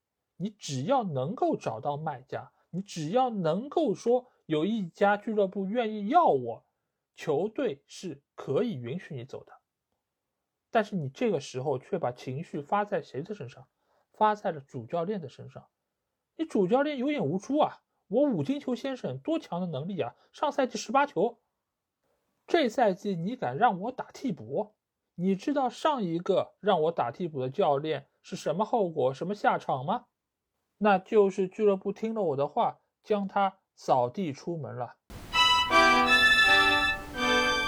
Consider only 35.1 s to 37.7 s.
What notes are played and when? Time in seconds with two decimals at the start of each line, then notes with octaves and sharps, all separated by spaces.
35.34 B5 E6
35.71 B3 E4 G4 D6 G6
36.08 E6 A6
36.44 D4 G4
37.18 B3 D4 A4 D6 G6